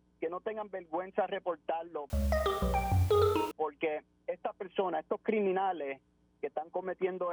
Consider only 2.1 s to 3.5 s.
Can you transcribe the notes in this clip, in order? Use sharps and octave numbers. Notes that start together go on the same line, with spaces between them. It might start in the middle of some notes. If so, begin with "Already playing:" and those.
C#2
D#5
G4
B1
G5
F#2
G#4
A4
D#4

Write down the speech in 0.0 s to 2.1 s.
que no tengan vergüenza reportarlo,